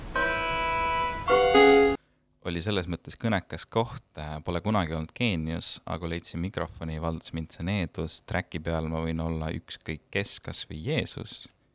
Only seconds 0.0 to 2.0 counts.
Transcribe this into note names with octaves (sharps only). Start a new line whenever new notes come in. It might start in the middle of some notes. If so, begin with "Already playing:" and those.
E4 B4 C#5 C6
G4 B4 F5 F#5 C#6
C#4 G#4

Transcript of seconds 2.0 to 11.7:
oli selles mõttes kõnekas koht, pole kunagi olnud geenius, aga leidsin mikrofoni, valdas mind see needus, track'i peal ma võin olla ükskõik kes, kas või Jeesus.